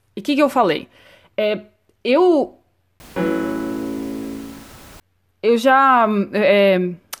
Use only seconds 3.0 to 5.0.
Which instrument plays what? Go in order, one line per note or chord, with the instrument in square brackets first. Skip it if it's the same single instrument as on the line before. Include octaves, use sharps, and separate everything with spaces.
[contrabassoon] A1 [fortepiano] E3 F#3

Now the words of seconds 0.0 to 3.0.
E o que, que eu falei? É, eu,